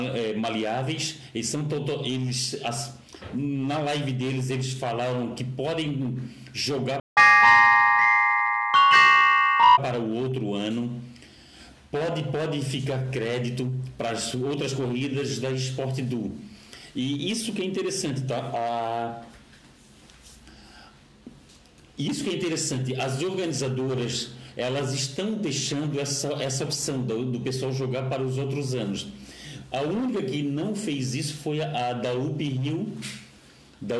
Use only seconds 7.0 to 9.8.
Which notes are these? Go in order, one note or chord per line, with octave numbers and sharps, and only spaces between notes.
G#5 D6 G#6 A#6 C7 D#7
G#5 A#5 C6 A#6 C7
B6 C7
C#6 F#6 F7
D6 G6 A#6 C7 E7 F#7
A#5 B5